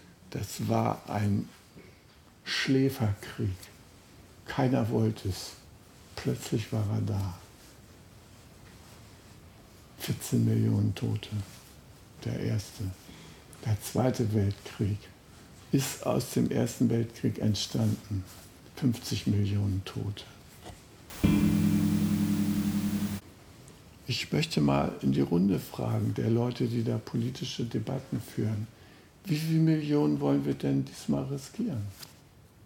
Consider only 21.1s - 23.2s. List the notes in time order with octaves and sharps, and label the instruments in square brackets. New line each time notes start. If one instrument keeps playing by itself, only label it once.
[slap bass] G2 E3 G#3 D4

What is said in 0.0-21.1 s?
das war ein Schläferkrieg. Keiner wollte es. Plötzlich war er da. 14 Millionen Tote, der erste. Der Zweite Weltkrieg ist aus dem Ersten Weltkrieg entstanden. 50 Millionen Tote.